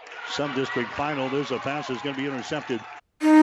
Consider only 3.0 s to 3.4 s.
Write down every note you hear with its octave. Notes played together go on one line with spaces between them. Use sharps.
D#4